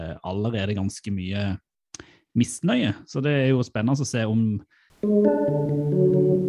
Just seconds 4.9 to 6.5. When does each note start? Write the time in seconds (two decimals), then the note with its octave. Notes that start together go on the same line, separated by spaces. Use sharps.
5.03 G#3
5.25 D4
5.48 D3
5.69 D3
5.92 F#3
6.14 D3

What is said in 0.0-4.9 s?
allerede ganske mye misnøye. Så det er jo spennende å se om